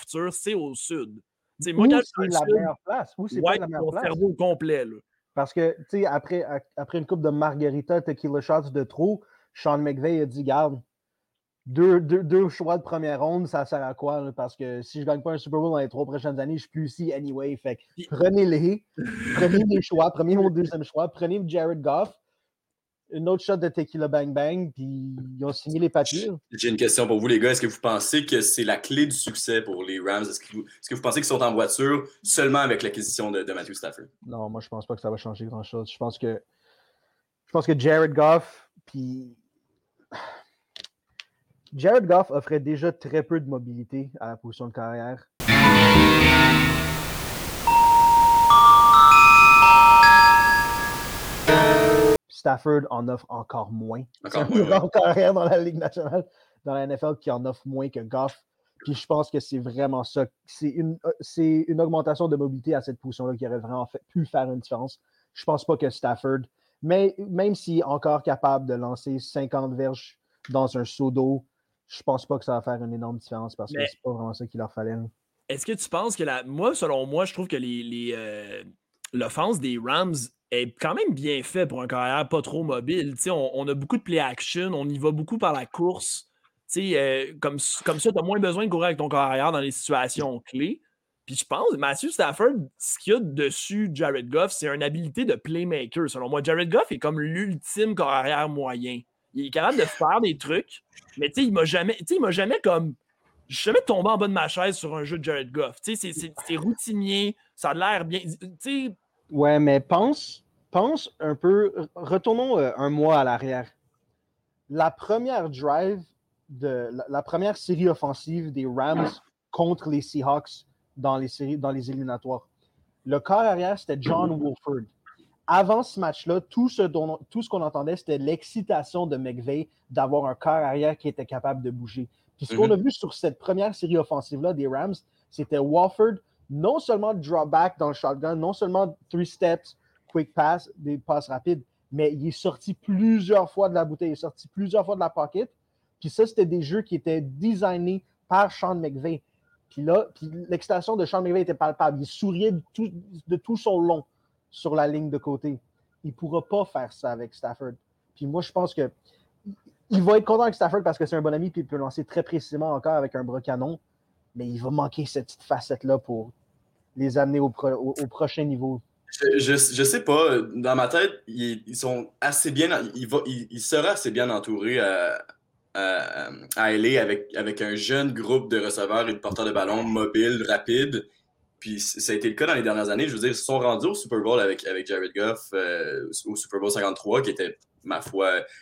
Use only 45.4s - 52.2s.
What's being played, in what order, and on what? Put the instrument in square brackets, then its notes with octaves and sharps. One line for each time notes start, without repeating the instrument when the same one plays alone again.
[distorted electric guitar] A2 C#3 [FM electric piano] A6 C7
[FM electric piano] G#2 B4 A5
[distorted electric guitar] D#3
[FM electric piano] D#2
[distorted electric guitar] C3
[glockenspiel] A#5
D6
E6
D#7
A#5
G#6
[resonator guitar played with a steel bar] D3 E3 A3 D#4 A4 A#4